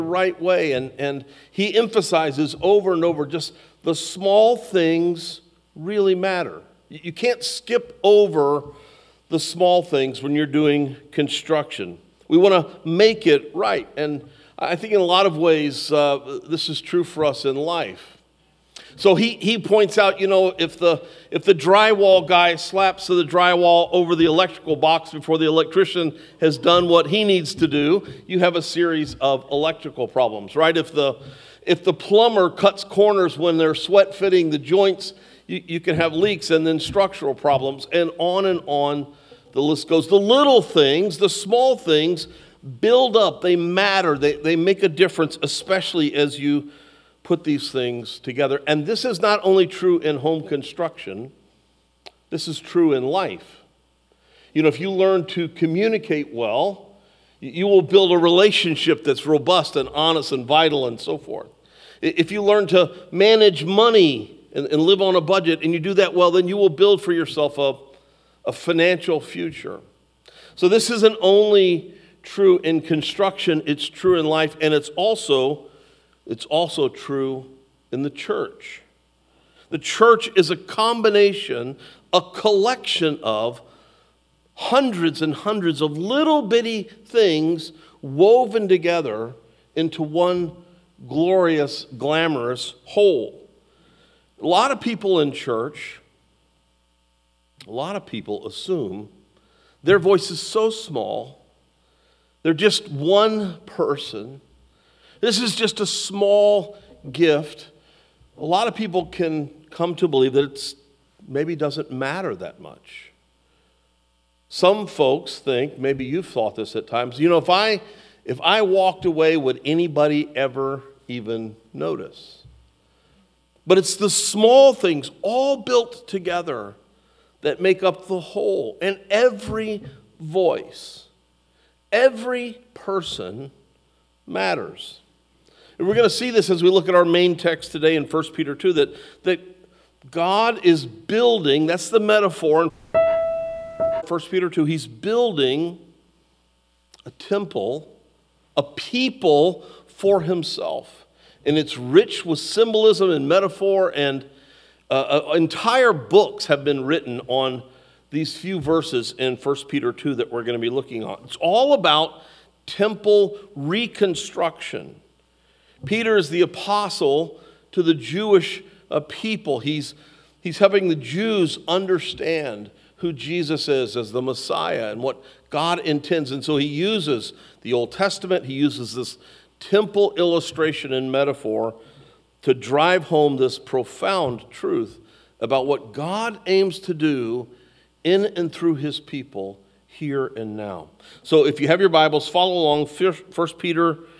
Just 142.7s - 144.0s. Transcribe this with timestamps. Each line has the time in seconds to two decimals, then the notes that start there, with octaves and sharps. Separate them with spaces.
142.94 E5
143.80 E5